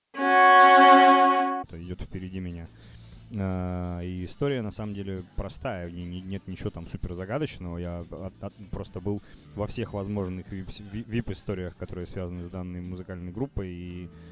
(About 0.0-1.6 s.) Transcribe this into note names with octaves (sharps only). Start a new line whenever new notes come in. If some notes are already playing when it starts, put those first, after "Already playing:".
C#4 F#4